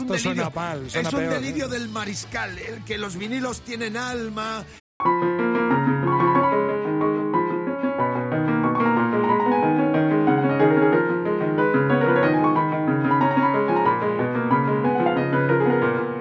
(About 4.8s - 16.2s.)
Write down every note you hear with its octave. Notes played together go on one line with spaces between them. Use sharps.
C#6
F3 B5
F3
A#3
A#3
C#3 A#5
C#3
F3 C#6
B5
F3 C#6
B5
C#4 C#6
B5
G#3
G#3
D#3
G#3 C#6
G#3
F3 B5
F3
C#4
C#4
B2 B5
B2
D#3
A#3
B2 C#6
C#6
A#3
A#5
A#2 A#5
G#3
A#5
G#3 B5
A#5
B3
G#5
D#3 G#5
C#4
D#3
G#3
C#3 F#5
F#5
C#4
D#5
D#3 G#4
A#4
C#4 G#4
F3 A#4
F3
G#3
D#3
G#3 B4
C#3
B3 C#5
A#4
F3 B4
C#5
D#3 D#5
G#5
G#3
C#6
D#3 B5
D#3
C#3
C#3
B5
C#4 A#5
A#5
C#4
B5
G#3
F3 G#5
A#5
A#2 B5
G#3
B2
A#3
C#3 B5
G#3
B3 G#5
F3 F#5
F5
C#3 D#5
C#3 B4
F3 A#4
G#4
B3 A#4
A#2
A#2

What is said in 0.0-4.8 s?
un Esto delirio. pal, es un peor, delirio ¿eh? del mariscal. El que los vinilos tienen alma,